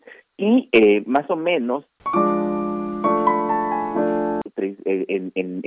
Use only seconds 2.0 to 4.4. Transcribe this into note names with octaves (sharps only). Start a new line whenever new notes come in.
C#6
F3 G#3 D4 D6
F3 A3 D4 C#6
B5
A5
G#5
F3 A3 D4